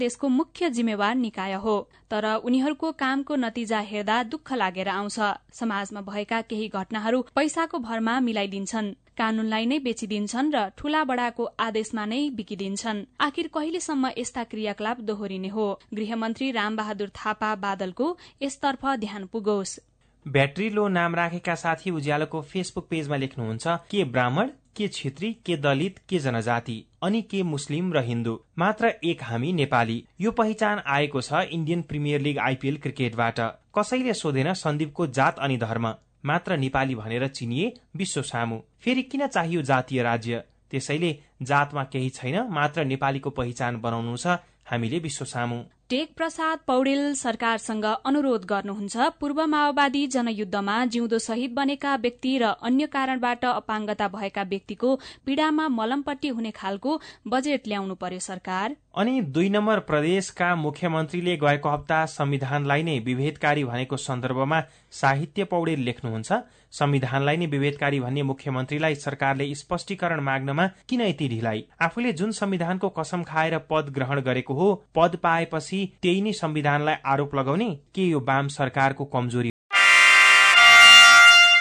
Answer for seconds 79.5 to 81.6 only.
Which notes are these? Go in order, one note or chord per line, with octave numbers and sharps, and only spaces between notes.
G3 C4 D#4 G4 F5
A#3 D#4 G4 F5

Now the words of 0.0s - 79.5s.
देशको मुख्य जिम्मेवार निकाय हो। तर उनीहरूको कामको नतिजा हेर्दा दुःख लागेर आउँछ। समाजमा भएका केही घटनाहरू पैसाको भरमा मिलाइदिन्छन्। कानूनलाई नै बेचिदिन्छन् र ठूला बडाको आदेशमा नै बिकिदिन्छन्। आखिर कहिलेसम्म यस्ता क्रियाकलाप दोहोरिने हो? गृहमन्त्री रामबहादुर थापा बादलको यसतर्फ ध्यान पुगोस्। ब्याट्री लो नाम राखेका साथी उज्यालोको फेसबुक पेजमा लेख्नुहुन्छ के ब्राह्मण? के छेत्री के दलित के जनजाति अनि के मुस्लिम र हिन्दू मात्र एक हामी नेपाली। यो पहिचान आएको छ इन्डियन प्रिमियर लिग आइपीएल क्रिकेटबाट। कसैले सोधेन सन्दीपको जात अनि धर्म? मात्र नेपाली भनेर चिनिए विश्व सामु। फेरि किन चाहियो जातीय राज्य? त्यसैले जातमा केही छैन मात्र नेपालीको पहिचान बनाउनु छ हामीले विश्व सामु। टेक प्रसाद पौडेल सरकारसँग अनुरोध गर्नुहुन्छ पूर्व माओवादी जनयुद्धमा जिउँदो शहीद बनेका व्यक्ति र अन्य कारणबाट अपाङ्गता भएका व्यक्तिको पीड़ामा मलमपट्टि हुने खालको बजेट ल्याउनु पर्यो सरकार। अनि दुई नम्बर प्रदेशका मुख्यमन्त्रीले गएको हप्ता संविधानलाई नै विभेदकारी भनेको सन्दर्भमा साहित्य पौडेल लेख्नुहुन्छ। संविधानलाई नै विभेदकारी भन्ने मुख्यमन्त्रीलाई सरकारले स्पष्टीकरण माग्नमा किन यति ढिलाइ? आफूले जुन संविधानको कसम खाएर पद ग्रहण गरेको हो पद पाएपछि त्यही नै संविधानलाई आरोप लगाउने के यो वाम सरकारको कमजोरी